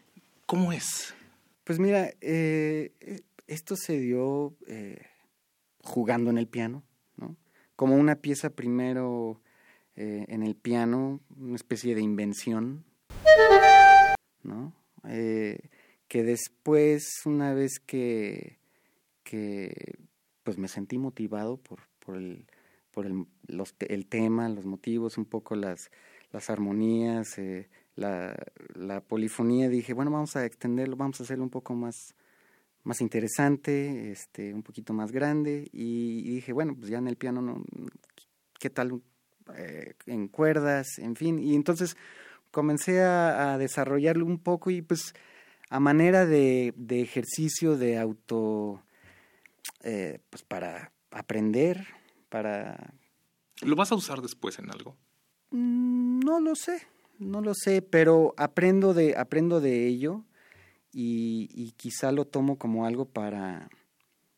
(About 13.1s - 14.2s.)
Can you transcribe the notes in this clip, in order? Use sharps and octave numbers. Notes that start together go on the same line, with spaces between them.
D#5
A4
G4
G5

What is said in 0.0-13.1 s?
¿Cómo es? Pues mira, eh, esto se dio eh, jugando en el piano, ¿no? Como una pieza primero eh, en el piano, una especie de invención,